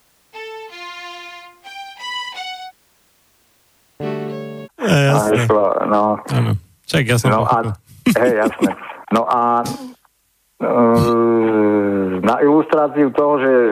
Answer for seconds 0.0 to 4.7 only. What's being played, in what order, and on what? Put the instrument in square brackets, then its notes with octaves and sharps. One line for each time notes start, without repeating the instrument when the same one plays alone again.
[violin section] A4
F4
G5
B5
F#5
[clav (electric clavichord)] D3 [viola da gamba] G3 A3 F#4
[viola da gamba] C#5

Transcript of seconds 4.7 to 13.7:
Ja, jasné. Išlo, no. Ano. Čak, ja som no a, hej, jasné. No a uh, na ilustráciu toho, že,